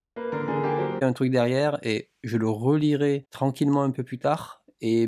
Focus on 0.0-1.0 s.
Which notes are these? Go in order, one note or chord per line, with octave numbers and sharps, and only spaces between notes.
A#3 B4
D3 A#4
D3 G#4
A#3 G4
F#3 C5